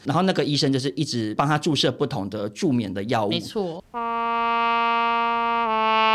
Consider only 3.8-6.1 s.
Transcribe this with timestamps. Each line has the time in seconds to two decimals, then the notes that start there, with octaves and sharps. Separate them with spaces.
3.95 A#3
5.67 A3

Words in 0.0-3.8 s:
然后那个医生就是一直帮他注射不同的助眠的药物，没错。